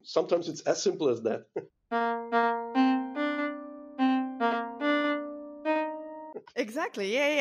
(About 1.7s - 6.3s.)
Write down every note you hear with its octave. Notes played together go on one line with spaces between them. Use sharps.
A#3
A#3
C4
D4
C4
A#3
D4
D#4